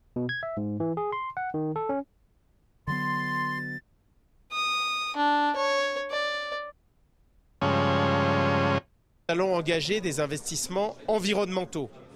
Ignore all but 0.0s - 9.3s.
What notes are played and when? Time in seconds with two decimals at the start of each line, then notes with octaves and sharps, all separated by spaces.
0.16 B2
0.29 G#6
0.43 E5
0.57 G#2
0.80 E3
0.97 G#4
1.12 C6
1.37 F#5
1.54 D#3
1.76 A4
1.89 C#4
2.87 D3 F#3 B3 C6 A6
4.53 D#6
5.16 D4
5.56 C#5
6.11 D5
7.62 G2 C#3 F3 G#3 C#4